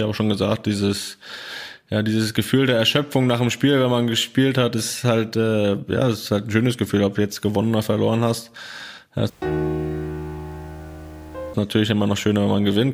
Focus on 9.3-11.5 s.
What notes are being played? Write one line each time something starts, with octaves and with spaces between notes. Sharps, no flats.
D#2 D#3 F#4
C5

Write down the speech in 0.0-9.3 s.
ja auch schon gesagt, dieses ja, dieses Gefühl der Erschöpfung nach dem Spiel, wenn man gespielt hat, ist halt, äh, ja, ist halt ein schönes Gefühl, ob du jetzt gewonnen oder verloren hast. Das